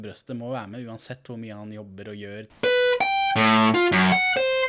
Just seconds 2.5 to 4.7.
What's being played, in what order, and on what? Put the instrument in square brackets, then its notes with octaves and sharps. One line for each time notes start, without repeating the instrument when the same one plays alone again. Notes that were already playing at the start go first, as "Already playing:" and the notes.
[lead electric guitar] B4
G5
A2
F4
F#2
F#5
C5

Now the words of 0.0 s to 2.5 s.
brøstet. Må være med uansett hvor mye han jobber og gjør